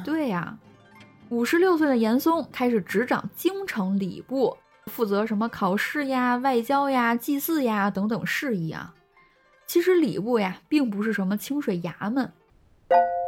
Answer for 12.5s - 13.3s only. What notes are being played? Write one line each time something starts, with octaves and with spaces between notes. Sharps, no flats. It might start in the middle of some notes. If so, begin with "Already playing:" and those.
C5 F5 A5